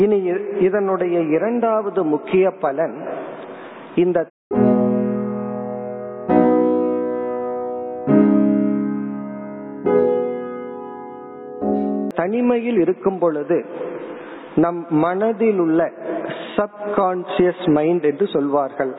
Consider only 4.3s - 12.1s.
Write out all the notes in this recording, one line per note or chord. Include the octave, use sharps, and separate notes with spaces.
B2 G#3 B3 G#4
F#3 B3 D#4
C#3 G#3 D#4
F#3 B3 G#4 B4
G#3 C#4 F#4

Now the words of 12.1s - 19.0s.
தனிமையில் இருக்கும் பொழுது நம் மனதில் உள்ள சப்கான்சியஸ் மைண்ட் என்று சொல்வார்கள்.